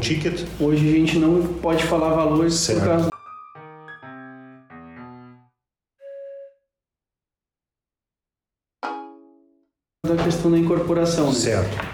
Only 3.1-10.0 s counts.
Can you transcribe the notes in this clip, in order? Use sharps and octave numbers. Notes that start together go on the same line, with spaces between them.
D6
D#6
D#3
G#6
C3
E2
B2
C#5
C#4 E4 G#4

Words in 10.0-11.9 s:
da questão da incorporação. Né? Certo.